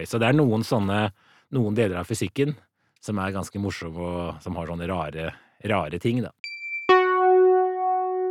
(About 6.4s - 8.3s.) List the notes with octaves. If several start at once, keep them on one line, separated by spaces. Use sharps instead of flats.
D7
F#4